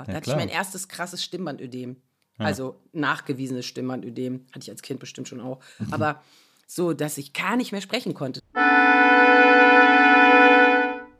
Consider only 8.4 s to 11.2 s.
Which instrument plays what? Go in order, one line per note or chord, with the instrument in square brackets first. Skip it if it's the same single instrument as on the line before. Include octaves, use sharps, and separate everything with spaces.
[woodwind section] B3 C#4 D4 A4 B4